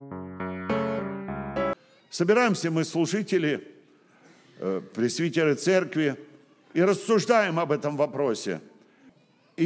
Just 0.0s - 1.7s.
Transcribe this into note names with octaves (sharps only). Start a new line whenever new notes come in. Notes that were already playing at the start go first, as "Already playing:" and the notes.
Already playing: C#3
F#2
F#2
C#3 A3 C#4
G3
C#2
G3 C#4 E4